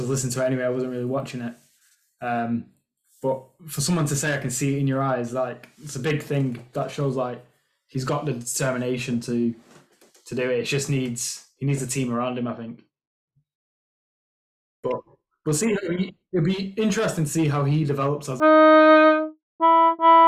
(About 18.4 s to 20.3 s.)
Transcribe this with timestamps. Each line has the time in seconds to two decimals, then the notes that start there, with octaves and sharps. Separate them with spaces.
18.41 D#4
19.61 E4
20.02 E4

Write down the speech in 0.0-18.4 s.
listening to it anyway. I wasn't really watching it. Um, but for someone to say I can see it in your eyes, like, it's a big thing that shows like he's got the determination to to do it. It just needs he needs a team around him, I think. But we'll see. He, it'll be interesting to see how he develops as